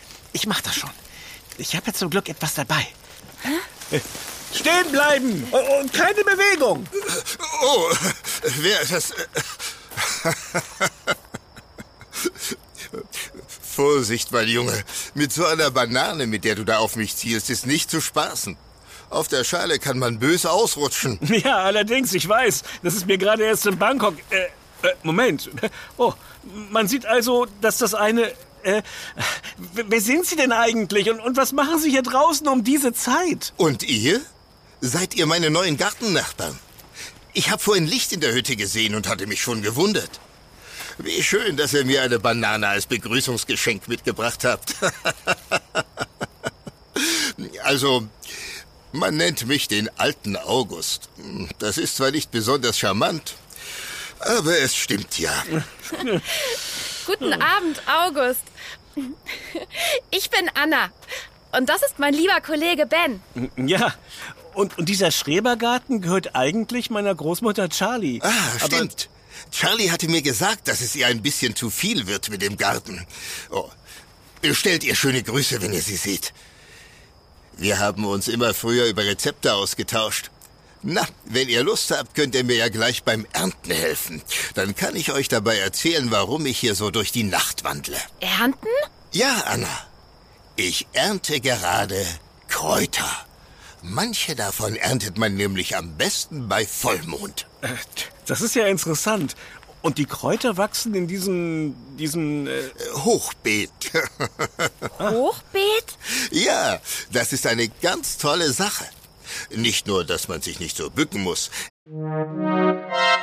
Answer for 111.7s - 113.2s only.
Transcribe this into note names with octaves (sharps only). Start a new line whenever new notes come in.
D#3
F#3 D#4
C5 E5 F5 A#5 C6